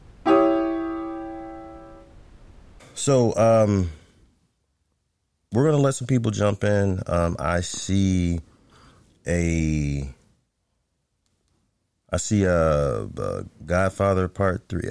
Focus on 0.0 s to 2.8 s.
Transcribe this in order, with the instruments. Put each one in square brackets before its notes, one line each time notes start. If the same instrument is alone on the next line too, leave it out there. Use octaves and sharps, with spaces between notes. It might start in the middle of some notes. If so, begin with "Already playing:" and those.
[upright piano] E4 G4 C#5 D#6